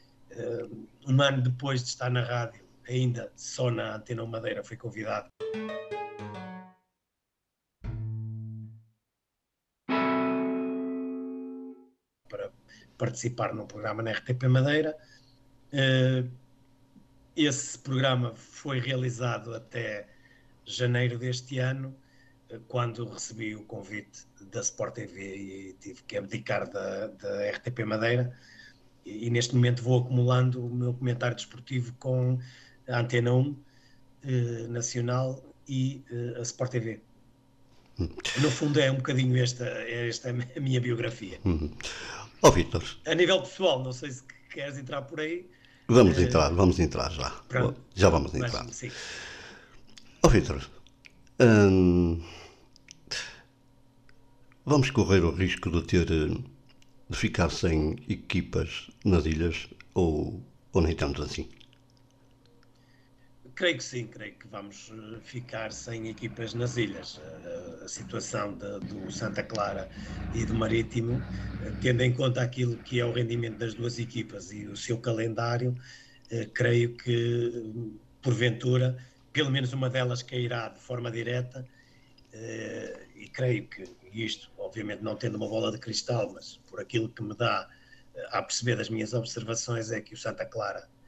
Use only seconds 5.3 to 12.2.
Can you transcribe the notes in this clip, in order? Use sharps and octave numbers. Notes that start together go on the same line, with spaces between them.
A4
A3
D#5
G#4
G#2
F#3
A2 A3
C4 F#4 G#4 A4 E5 B5